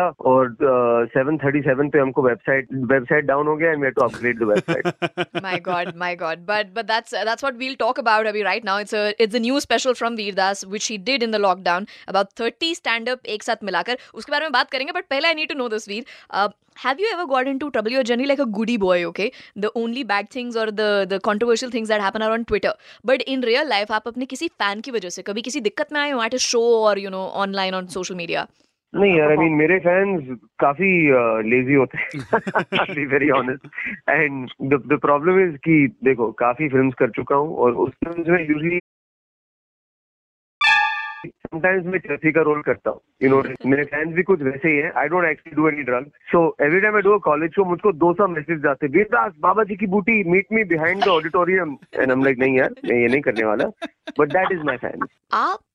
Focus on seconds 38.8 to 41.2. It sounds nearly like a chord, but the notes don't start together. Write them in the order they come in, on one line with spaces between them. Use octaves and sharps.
D6 A5 G#5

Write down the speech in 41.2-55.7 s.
समटाइम्स मैं चर्ची का रोल करता हूँ। यू नो मेरे फैंस भी कुछ वैसे ही हैं। I don't actually do any drug so every time I do college show मुझको 200 मैसेज आते हैं वीरदास बाबा जी की बूटी meet me behind the auditorium and I am like नहीं यार मैं ये नहीं करने वाला. But that is my fans आप